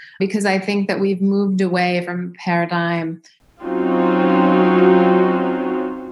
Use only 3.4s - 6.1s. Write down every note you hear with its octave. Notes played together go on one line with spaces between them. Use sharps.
F#3 C4 C#4 D#4 F4 F#4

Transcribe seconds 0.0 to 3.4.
Because I think that we've moved away from paradigm